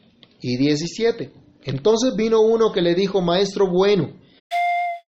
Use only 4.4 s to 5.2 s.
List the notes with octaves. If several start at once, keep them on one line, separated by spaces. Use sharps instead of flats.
F5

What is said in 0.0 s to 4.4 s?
y 17. Entonces vino uno que le dijo, Maestro bueno,